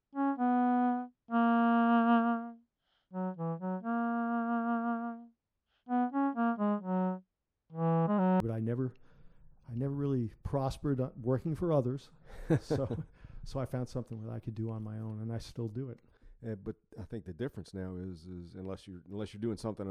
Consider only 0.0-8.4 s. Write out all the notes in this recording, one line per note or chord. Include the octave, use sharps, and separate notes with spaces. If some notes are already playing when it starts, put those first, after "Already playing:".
C#4
B3
A#3
F#3
E3
F#3
A#3
B3
C#4
A#3
G#3
F#3
E3
G#3
F#3